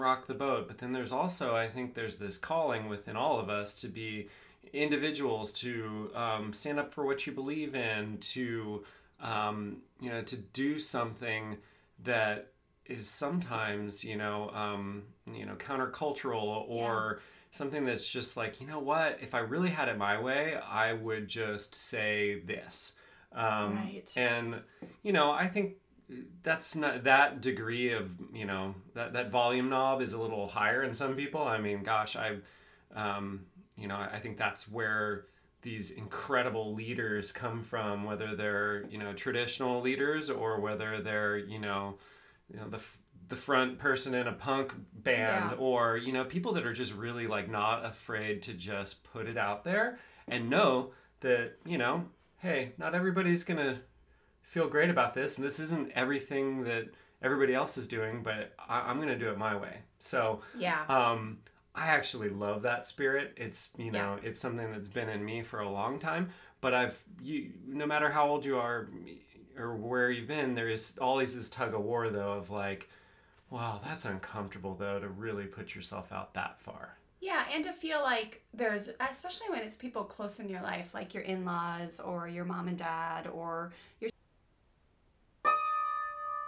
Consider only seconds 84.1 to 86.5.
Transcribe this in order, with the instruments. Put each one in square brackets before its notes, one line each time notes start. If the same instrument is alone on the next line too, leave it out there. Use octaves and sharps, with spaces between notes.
[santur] D5 D#6